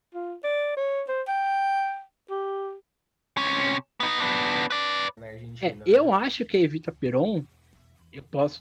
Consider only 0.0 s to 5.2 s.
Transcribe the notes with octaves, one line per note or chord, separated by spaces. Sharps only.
F4
D5
C#5
C5
G5
G4
C3 C#4
B3 D#4
B3 D4
B4 D5